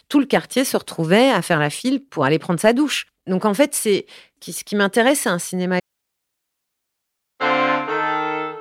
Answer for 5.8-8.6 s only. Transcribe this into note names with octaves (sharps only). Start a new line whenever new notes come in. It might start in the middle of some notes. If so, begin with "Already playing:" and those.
D3 C4 F4
D#3 A4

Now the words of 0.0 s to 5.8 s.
tout le quartier se retrouvait à faire la file pour aller prendre sa douche. Donc en fait, c'est ce qui m'intéresse, c'est un cinéma